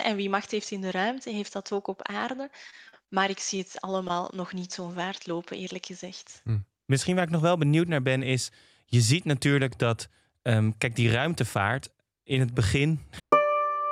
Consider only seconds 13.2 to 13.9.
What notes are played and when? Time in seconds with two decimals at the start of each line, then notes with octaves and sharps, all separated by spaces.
13.32 D5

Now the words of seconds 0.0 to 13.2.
En wie macht heeft in de ruimte, heeft dat ook op aarde. Maar ik zie het allemaal nog niet zo vaart lopen, eerlijk gezegd. Hm. Misschien waar ik nog wel benieuwd naar ben, is je ziet natuurlijk dat, um, kijk, die ruimtevaart in het begin,